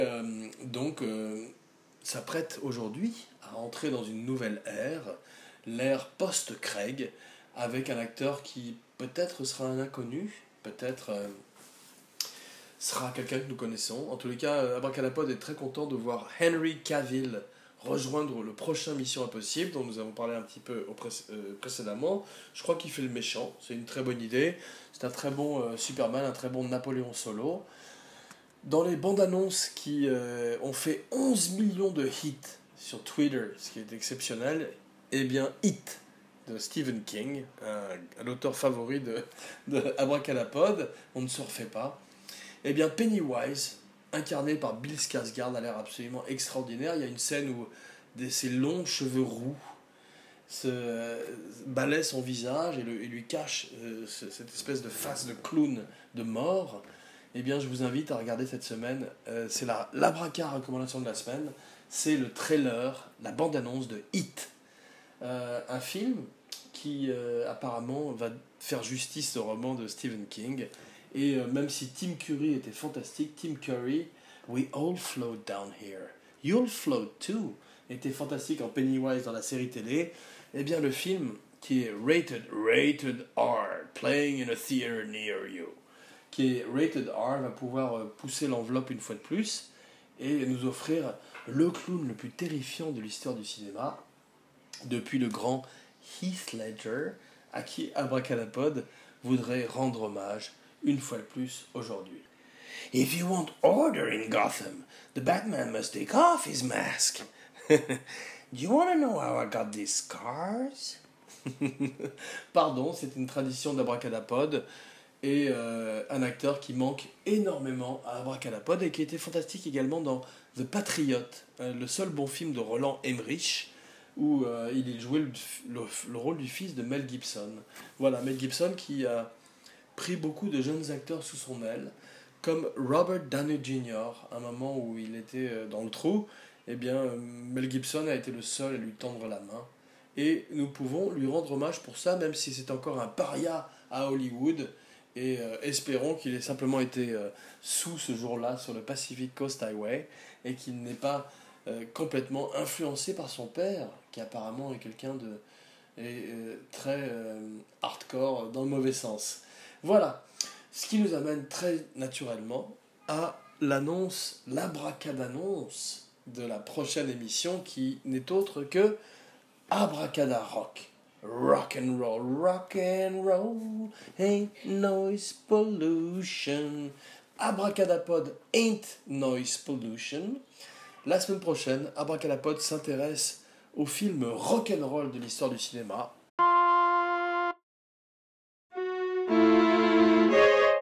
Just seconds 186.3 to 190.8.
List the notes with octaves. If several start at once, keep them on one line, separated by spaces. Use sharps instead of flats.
F4 C6
F#4
A3 E4 F4
G#4 C5 C#5 D#5